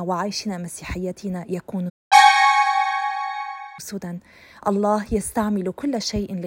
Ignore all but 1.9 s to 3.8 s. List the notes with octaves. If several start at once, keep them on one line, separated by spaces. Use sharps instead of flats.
G5 G#5 C#6 A#6 C#7